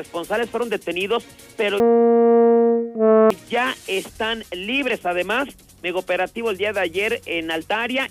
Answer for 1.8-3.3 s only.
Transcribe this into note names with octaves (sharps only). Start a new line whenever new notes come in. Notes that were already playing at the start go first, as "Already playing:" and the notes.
Already playing: A#3
A3